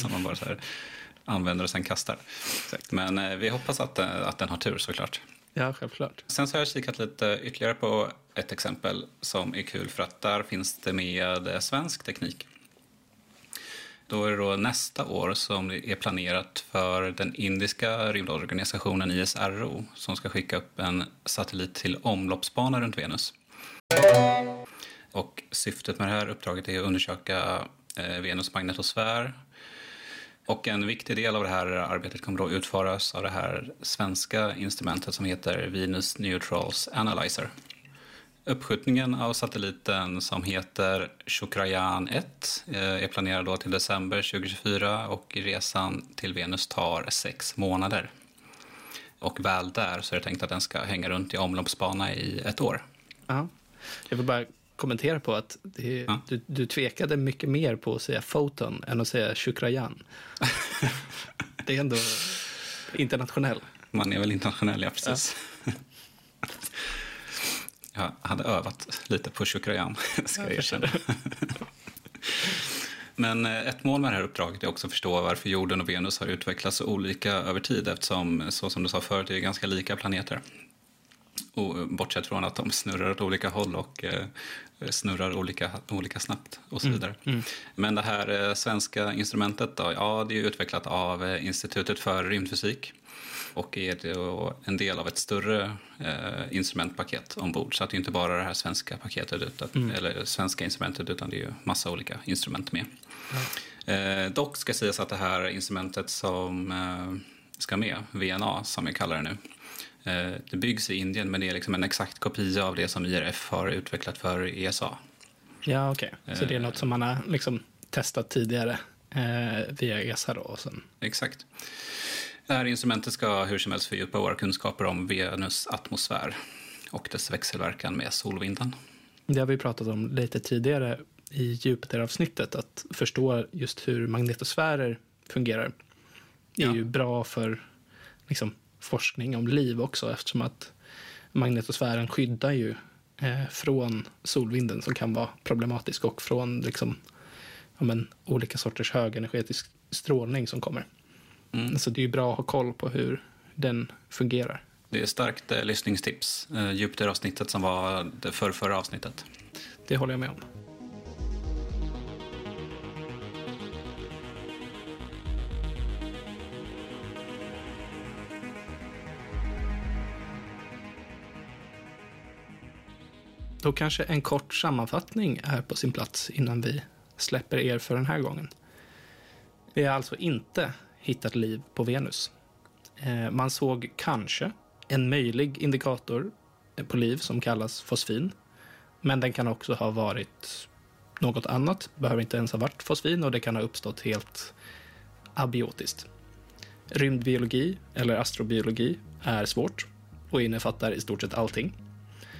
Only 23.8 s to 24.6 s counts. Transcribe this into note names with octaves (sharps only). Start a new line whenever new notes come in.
E3
C#3
G3
B2
B3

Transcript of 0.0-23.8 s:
som man bara så här använder och sen kastar. Exakt. Men eh, vi hoppas att, eh, att den har tur såklart. Ja, självklart. Sen så har jag kikat lite ytterligare på ett exempel som är kul för att där finns det med eh, svensk teknik. Då är det då nästa år som är planerat för den indiska rymdorganisationen ISRO som ska skicka upp en satellit till omloppsbana runt Venus.